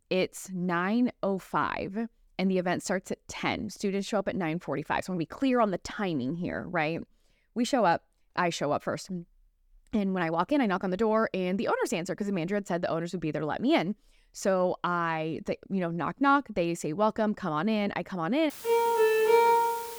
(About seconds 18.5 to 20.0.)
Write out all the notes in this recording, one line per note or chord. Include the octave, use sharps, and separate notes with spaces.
A#4
A4
A#4